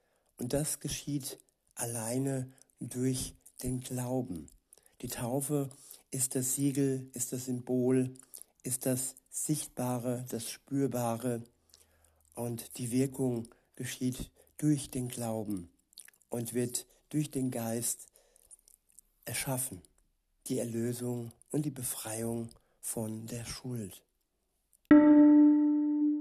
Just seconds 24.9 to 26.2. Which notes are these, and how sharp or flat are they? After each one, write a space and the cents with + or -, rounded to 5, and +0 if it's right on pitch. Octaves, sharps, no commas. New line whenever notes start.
D4 +20